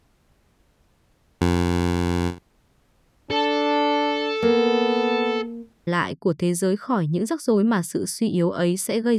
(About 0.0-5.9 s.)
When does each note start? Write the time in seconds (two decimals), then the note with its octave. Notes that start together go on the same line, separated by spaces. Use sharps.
1.41 F2
3.30 D4 A4
4.42 A#3 B3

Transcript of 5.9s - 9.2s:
lại của thế giới khỏi những rắc rối mà sự suy yếu ấy sẽ gây